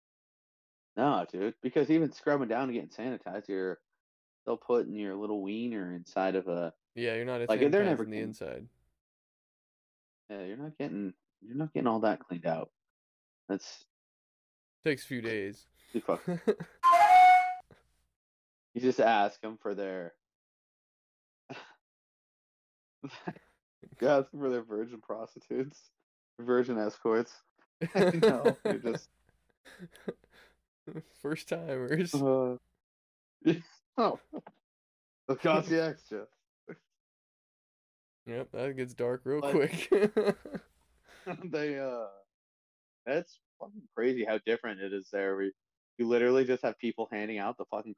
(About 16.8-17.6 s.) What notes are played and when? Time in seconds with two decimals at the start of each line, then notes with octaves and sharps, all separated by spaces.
16.84 C6
16.92 F5
17.00 G#5
17.08 F#5